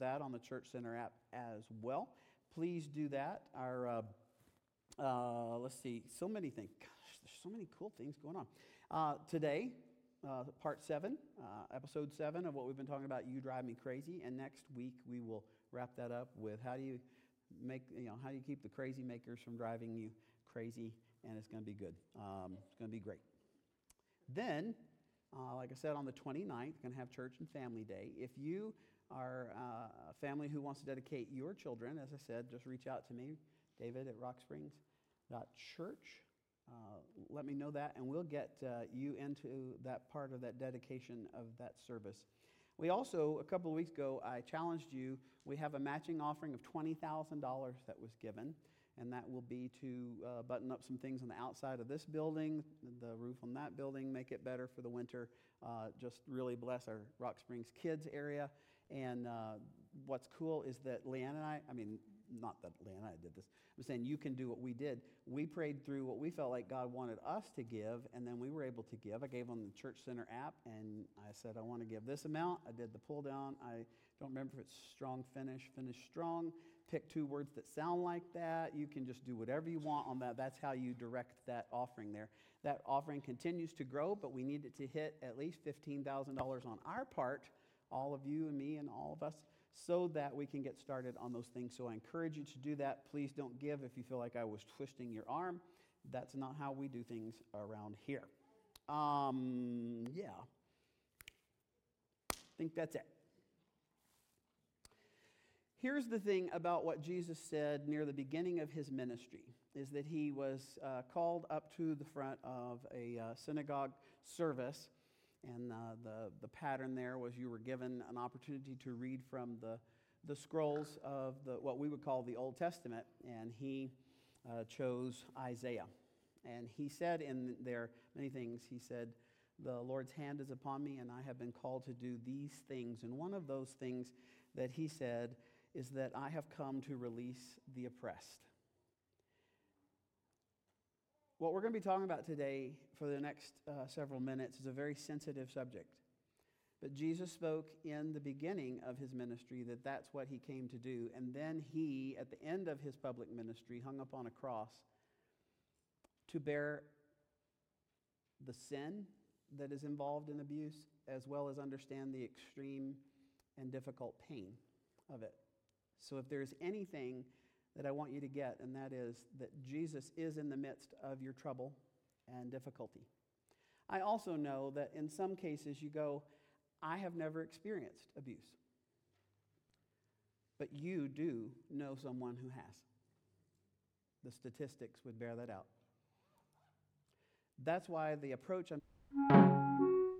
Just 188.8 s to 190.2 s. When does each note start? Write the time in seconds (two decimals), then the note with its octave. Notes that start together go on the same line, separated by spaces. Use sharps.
189.13 C#4
189.30 C#3 F#3
189.79 F#4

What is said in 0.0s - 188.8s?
that on the Church Center app as well. Please do that. Our uh, uh, let's see, so many things. Gosh, there's so many cool things going on. Uh, today, uh, part seven, uh, episode seven of what we've been talking about, You Drive Me Crazy. And next week, we will wrap that up with how do you make, you know, how do you keep the crazy makers from driving you crazy? And it's going to be good. Um, it's going to be great. Then, uh, like I said, on the 29th, we're going to have Church and Family Day. If you are uh, a family who wants to dedicate your children, as I said, just reach out to me, David at rocksprings.church. Uh, let me know that, and we'll get uh, you into that part of that dedication of that service. We also, a couple of weeks ago, I challenged you. We have a matching offering of $20,000 that was given and that will be to uh, button up some things on the outside of this building, the roof on that building, make it better for the winter, uh, just really bless our Rock Springs kids area. And uh, what's cool is that Leanne and I, I mean, not that I did this, I'm saying you can do what we did. We prayed through what we felt like God wanted us to give, and then we were able to give. I gave on the Church Center app, and I said, I want to give this amount. I did the pull down. I don't remember if it's strong finish, finish strong. Pick two words that sound like that. You can just do whatever you want on that. That's how you direct that offering there. That offering continues to grow, but we need it to hit at least $15,000 on our part, all of you and me and all of us so that we can get started on those things. So I encourage you to do that. Please don't give if you feel like I was twisting your arm. That's not how we do things around here. Um, yeah. I think that's it. Here's the thing about what Jesus said near the beginning of his ministry is that he was uh, called up to the front of a uh, synagogue service and uh, the, the pattern there was you were given an opportunity to read from the, the scrolls of the, what we would call the Old Testament. And he uh, chose Isaiah. And he said in there many things. He said, The Lord's hand is upon me, and I have been called to do these things. And one of those things that he said is that I have come to release the oppressed. What we're going to be talking about today for the next uh, several minutes is a very sensitive subject. But Jesus spoke in the beginning of his ministry that that's what he came to do. And then he, at the end of his public ministry, hung upon a cross to bear the sin that is involved in abuse, as well as understand the extreme and difficult pain of it. So if there's anything that I want you to get, and that is that Jesus is in the midst of your trouble and difficulty. I also know that in some cases you go, I have never experienced abuse. But you do know someone who has. The statistics would bear that out. That's why the approach I'm